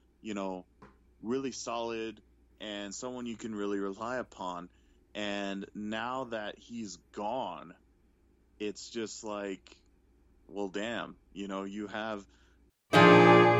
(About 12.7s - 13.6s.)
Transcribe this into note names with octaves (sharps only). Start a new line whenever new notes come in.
A#2 F3 D4 D#4 G#4 D5